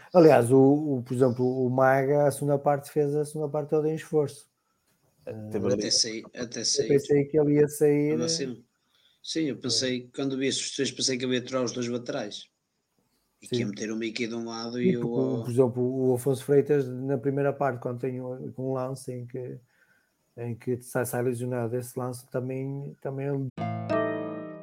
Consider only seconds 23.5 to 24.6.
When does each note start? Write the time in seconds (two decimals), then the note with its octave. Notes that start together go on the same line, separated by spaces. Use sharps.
23.57 A2 E3 F5
23.90 G3 D#4 A4 D#5 E5 D6